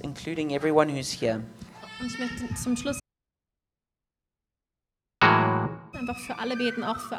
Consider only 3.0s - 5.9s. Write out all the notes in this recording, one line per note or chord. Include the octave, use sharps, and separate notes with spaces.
A2 E3 F#3 G#3 A#3 F#4